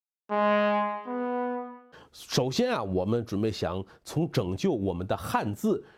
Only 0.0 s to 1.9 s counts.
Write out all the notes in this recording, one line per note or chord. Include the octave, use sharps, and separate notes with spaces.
G#3
B3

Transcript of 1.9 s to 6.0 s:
首先啊，我们准备想从拯救我们的汉字。